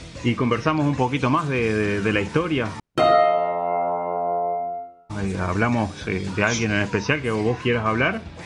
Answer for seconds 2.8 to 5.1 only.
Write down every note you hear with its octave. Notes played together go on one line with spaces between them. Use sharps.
F2 D#5 F5 E6